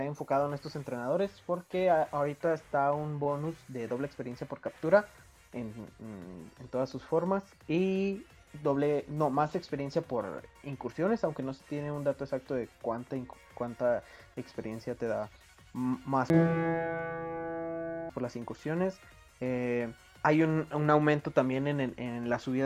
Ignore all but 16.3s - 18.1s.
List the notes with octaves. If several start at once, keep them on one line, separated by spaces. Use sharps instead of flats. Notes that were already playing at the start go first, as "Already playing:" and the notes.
Already playing: E3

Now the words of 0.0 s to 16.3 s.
enfocado en estos entrenadores porque ahorita está un bonus de doble experiencia por captura en, todas sus formas y doble, no, más experiencia por incursiones, aunque no se tiene un dato exacto de cuánta, cuánta experiencia te da más